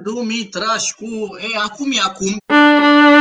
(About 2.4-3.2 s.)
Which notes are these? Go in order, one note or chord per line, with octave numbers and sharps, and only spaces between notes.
D4
D4